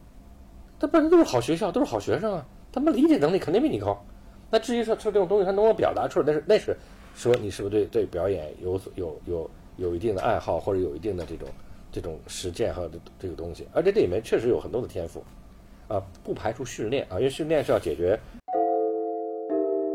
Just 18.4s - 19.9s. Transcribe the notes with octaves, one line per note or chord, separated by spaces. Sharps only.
F#5
E4 A4 C5 F5
D#4 G4 A#4 E5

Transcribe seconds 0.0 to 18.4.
他本身都是好学校，都是好学生啊，他们理解能力肯定比你高。那至于说说这种东西他能不能表达出来，那是那是说你是不是对对表演有所有有有一定的爱好，或者有一定的这种这种实践和这这个东西。而且这里面确实有很多的天赋啊，不排除训练啊，因为训练是要解决，